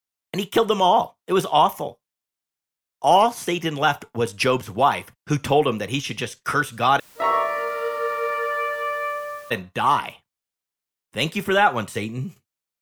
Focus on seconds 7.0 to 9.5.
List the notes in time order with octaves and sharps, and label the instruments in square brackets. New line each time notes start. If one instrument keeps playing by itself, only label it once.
[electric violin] A#4 [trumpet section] D5 [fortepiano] E5 A#5 C#6